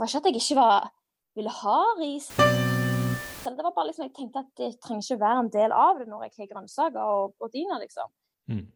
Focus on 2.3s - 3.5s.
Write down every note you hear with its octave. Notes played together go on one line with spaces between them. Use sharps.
B2 F#3 C4 D5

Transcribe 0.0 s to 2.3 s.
Det var ikke at jeg ikke var ville ha ris.